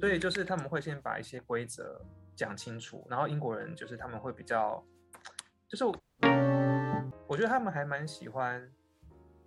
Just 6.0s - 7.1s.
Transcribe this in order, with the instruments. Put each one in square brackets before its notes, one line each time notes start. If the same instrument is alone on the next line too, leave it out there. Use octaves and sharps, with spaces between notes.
[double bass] C3 [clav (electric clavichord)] A#3 A#4 [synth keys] C#4 [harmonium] D4 G4 A4